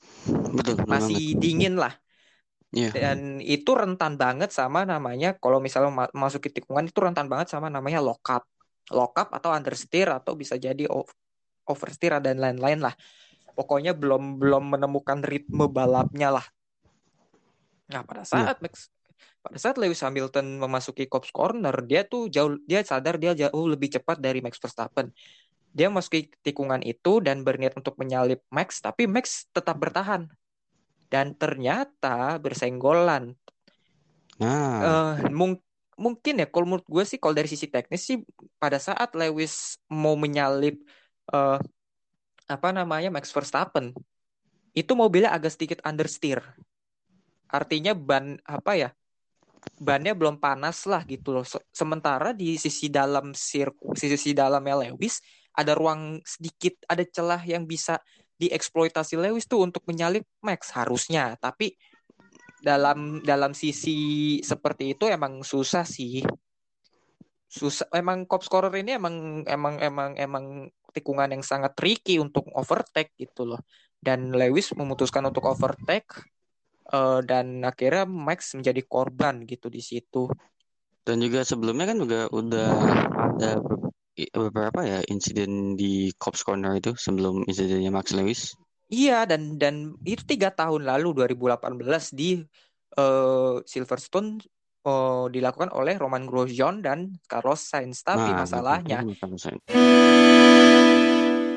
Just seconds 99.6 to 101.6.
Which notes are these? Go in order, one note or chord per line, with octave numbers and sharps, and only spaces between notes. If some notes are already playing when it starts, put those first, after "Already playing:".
B3 D4 E4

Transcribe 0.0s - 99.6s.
Betul, masih banget. dingin lah Iya. dan itu rentan banget sama namanya kalau misalnya ma- masuk ke tikungan itu rentan banget sama namanya lock up lock up atau understeer atau bisa jadi oversteer dan lain-lain lah pokoknya belum belum menemukan ritme balapnya lah Nah, pada saat Max pada saat Lewis Hamilton memasuki Cops Corner, dia tuh jauh dia sadar dia jauh lebih cepat dari Max Verstappen. Dia memasuki tikungan itu dan berniat untuk menyalip Max, tapi Max tetap bertahan. Dan ternyata bersenggolan. Nah, Eh, mung- mungkin ya kalau menurut gue sih kalau dari sisi teknis sih pada saat Lewis mau menyalip eh, apa namanya Max Verstappen itu mobilnya agak sedikit understeer artinya ban apa ya bannya belum panas lah gitu loh Se- sementara di sisi dalam sirkuit sisi dalamnya Lewis ada ruang sedikit ada celah yang bisa dieksploitasi Lewis tuh untuk menyalip Max harusnya. Tapi dalam dalam sisi seperti itu emang susah sih. Susah emang top scorer ini emang emang emang emang tikungan yang sangat tricky untuk overtake gitu loh. Dan Lewis memutuskan untuk overtake eh, dan akhirnya Max menjadi korban gitu di situ. Dan juga sebelumnya kan juga udah ada beberapa ya insiden di Cops Corner itu sebelum insidennya Max Lewis. iya dan dan itu tiga tahun lalu 2018 di eh, Silverstone eh, dilakukan oleh Roman Grosjean dan Carlos Sainz tapi Nah, masalahnya